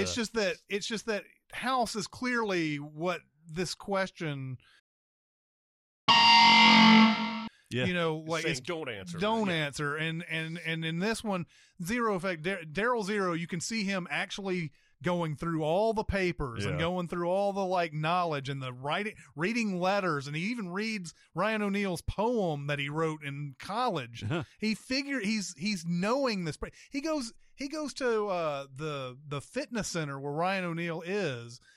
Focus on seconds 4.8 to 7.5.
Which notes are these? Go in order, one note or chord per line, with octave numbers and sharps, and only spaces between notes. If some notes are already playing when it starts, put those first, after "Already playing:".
A3 A#5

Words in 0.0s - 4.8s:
just, it's uh, just that it's just that House is clearly what this question.